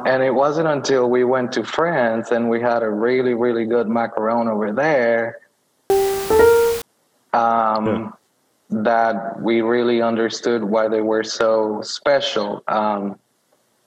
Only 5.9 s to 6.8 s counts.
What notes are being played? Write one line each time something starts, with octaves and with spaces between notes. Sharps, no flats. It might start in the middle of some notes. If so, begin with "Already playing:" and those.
Already playing: G4
A4
A#4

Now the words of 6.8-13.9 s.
um, that we really understood why they were so special. Um,